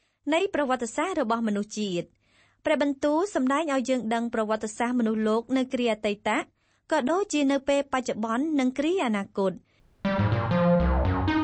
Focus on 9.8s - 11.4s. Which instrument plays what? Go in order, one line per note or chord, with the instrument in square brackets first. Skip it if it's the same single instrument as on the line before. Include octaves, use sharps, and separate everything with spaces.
[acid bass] G3
G#2
A#2
F3
C2
F#2
D#4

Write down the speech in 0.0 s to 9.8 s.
នៃប្រវត្តិសាស្ត្ររបស់មនុស្សជាតិព្រះបន្ទូលសម្ដែងឲ្យយើងដឹងប្រវត្តិសាស្ត្រមនុស្សលោកនៅគ្រាអតីតក៏ដូចជានៅពេលបច្ចុប្បន្ននិងគ្រាអនាគត។